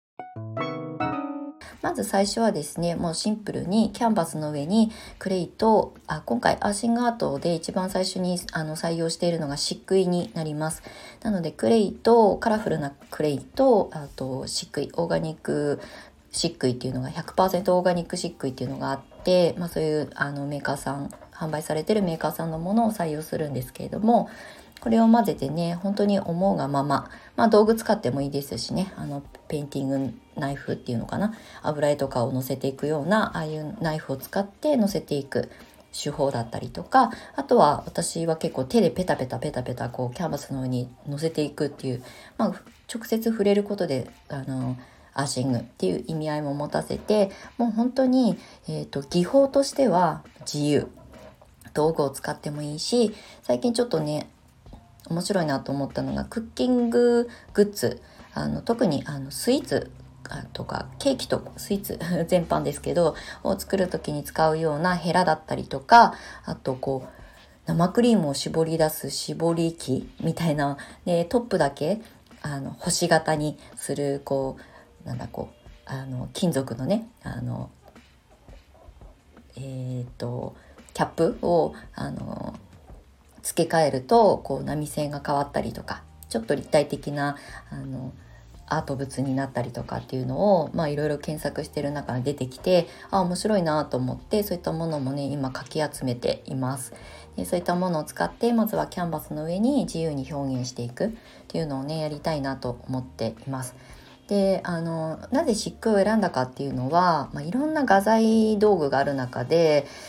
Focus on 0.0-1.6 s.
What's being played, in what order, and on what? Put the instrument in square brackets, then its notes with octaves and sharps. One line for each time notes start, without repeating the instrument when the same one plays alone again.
[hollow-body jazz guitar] F#5
A2
[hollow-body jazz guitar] C3 D#3 B3 [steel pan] E5 C#6
[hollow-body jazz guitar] B1 F2 C#3 [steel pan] D#4 F#5 E6
[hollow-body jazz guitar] C#4 D4 [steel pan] D#6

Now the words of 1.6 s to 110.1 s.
まず最初はですねもうシンプルにキャンバスの上にクレイとあ今回アーシングアートで一番最初にあの採用しているのが漆喰になります。なのでクレイとカラフルなクレイとあと漆喰オーガニック 漆喰っていうのが100%オーガニック漆喰っていうのがあって、まあ、そういうあのメーカーさん販売されてるメーカーさんのものを採用するんですけれども これを混ぜてね本当に思うがまま、まあ、道具使ってもいいですしねあのペインティングナイフっていうのかな油絵とかを乗せていくようなああいうナイフを使って乗せていく手法だったりとかあとは私は結構手でペタペタペタペタこうキャンバスの上に乗せていくっていう、まあ、直接触れることであのアーシングっていう意味合いも持たせてもう本当に、えーと技法としては自由。道具を使ってもいいし最近ちょっとね面白いなと思ったのがクッキンググッズ。あの特にあのスイーツとかケーキとスイーツ 全般ですけどを作る時に使うようなヘラだったりとかあとこう生クリームを絞り出す絞り機みたいなでトップだけあの星型にするこうなんだこうあの金属のねあのえっ、ー、とキャップをあの付け替えるとこう波線が変わったりとかちょっと立体的なあのアート物になったりとかっていうのをまあいろいろ検索してる中に出てきてあ面白いなと思ってそういったものもね今かき集めています。でそういったものを使ってまずはキャンバスの上に自由に表現していくっていうのをねやりたいなと思っています。であのなぜ漆喰を選んだかっていうのは、まあ、いろんな画材道具がある中で、